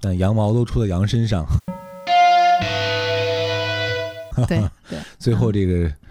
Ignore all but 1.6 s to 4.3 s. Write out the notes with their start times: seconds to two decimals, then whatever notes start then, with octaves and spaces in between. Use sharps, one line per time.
1.68 F#3
2.08 F4 F5
2.62 G#2 B4 E5 A5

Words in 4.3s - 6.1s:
对对， 最后这个